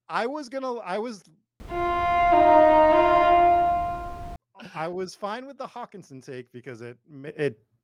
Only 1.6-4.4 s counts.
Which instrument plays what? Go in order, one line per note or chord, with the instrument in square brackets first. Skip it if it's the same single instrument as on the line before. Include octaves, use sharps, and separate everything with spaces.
[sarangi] F4
D#4
F4